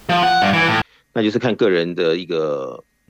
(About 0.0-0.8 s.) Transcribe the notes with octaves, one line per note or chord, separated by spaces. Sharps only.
F3
F#5
G2
E3
A2